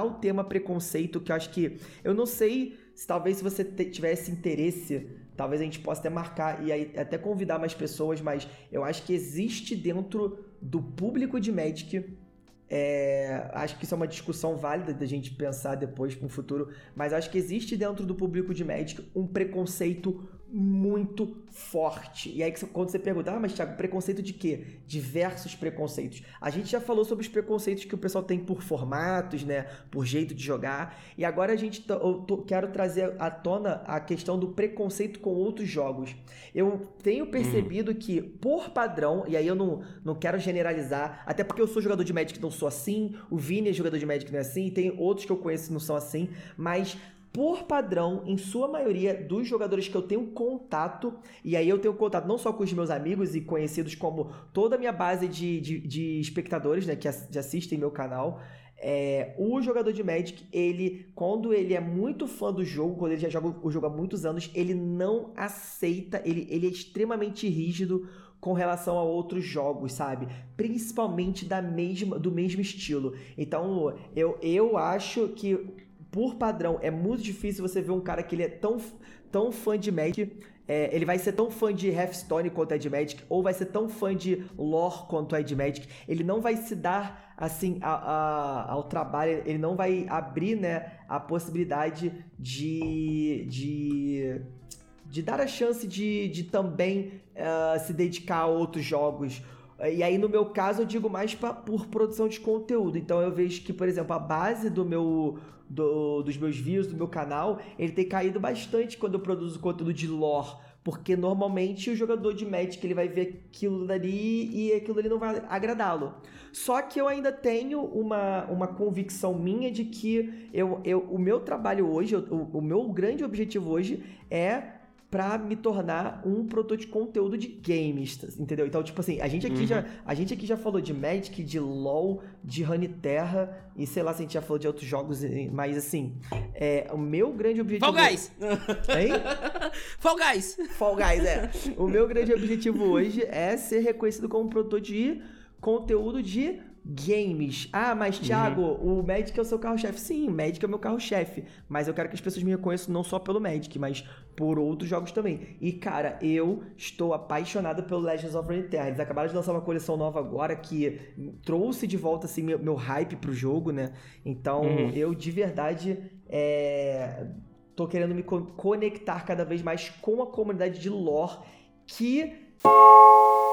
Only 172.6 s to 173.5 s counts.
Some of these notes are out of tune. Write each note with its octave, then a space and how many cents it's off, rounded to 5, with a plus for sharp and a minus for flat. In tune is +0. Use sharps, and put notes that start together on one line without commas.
A4 -45 C#5 -35 F5 +0